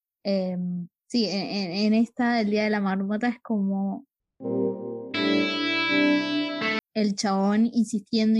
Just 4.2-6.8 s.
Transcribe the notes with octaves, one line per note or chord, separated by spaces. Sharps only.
A#2 G3 C4 G4 A#4
A2 G3 D4 E4
C3 G3 D4
A3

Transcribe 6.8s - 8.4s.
el chabón insistiendo,